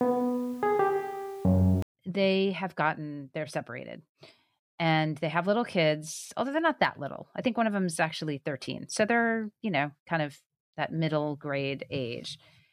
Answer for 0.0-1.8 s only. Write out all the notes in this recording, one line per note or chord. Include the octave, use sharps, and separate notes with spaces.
B3
G#4
G4
F#2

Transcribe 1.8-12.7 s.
they have gotten they're separated and they have little kids although they're not that little i think one of them is actually 13 so they're you know kind of that middle grade age.